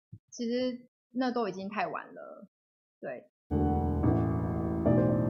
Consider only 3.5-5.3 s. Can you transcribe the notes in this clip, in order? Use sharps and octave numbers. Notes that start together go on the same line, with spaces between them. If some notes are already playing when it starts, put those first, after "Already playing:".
Already playing: E1 D2 D3 F#5
A1 A2 E3
B1 A2 E3 D5
C5
D5